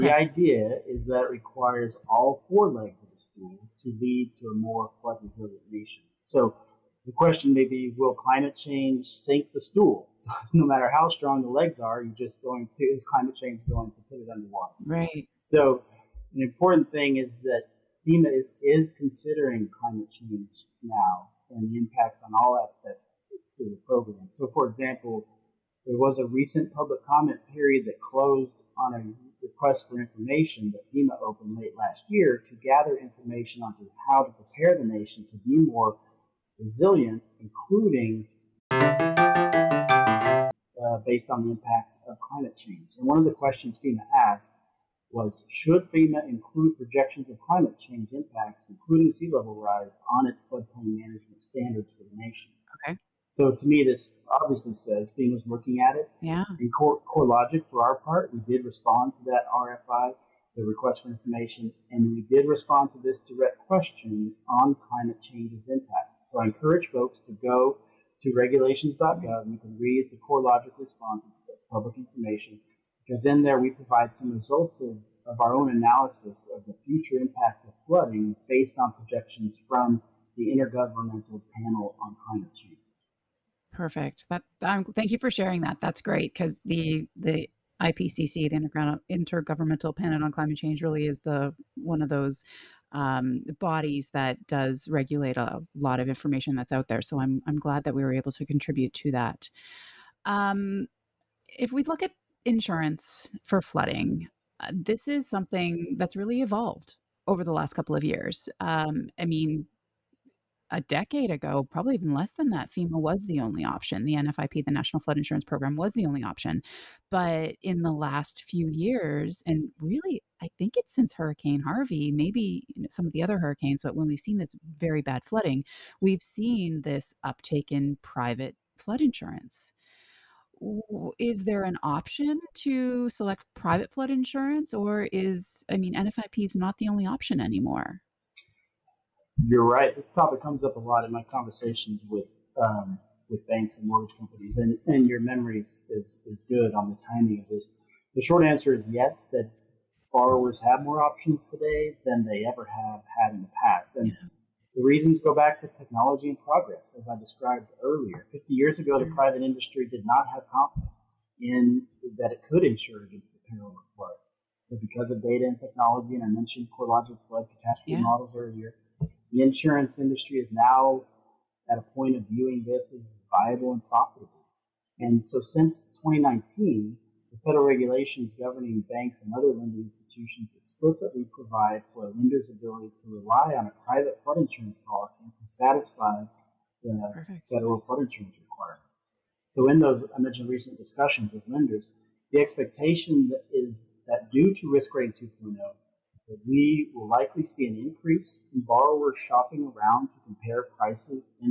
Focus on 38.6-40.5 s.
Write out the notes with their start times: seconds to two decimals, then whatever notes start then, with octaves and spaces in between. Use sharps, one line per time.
38.71 C3
38.80 D3 E5
38.99 E3
39.17 F3 G5 D6 G6
39.35 F3
39.53 E3 E5
39.71 D3
39.89 C3 G5 D6 G6
40.07 A2
40.21 A#2
40.25 C3 E5